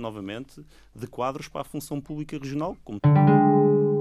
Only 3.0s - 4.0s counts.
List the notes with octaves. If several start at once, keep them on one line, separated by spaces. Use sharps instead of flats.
D3
G3
G#3